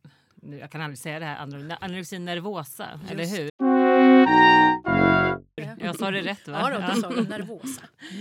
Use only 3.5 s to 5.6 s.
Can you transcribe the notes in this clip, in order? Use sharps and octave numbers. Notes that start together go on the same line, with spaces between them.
C4 F#4
B1 D#4 F#4 G5 A#5
F#1 E4 F#4 F5